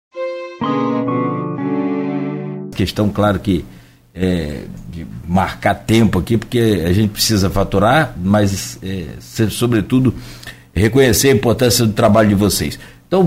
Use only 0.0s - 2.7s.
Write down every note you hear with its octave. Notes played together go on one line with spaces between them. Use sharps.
F4 C5
B2 D3 G#3 A#3 C#4 B4 C6 D#6
B2 D3 F3 C#6
D3 G3 A3 C#4 F#4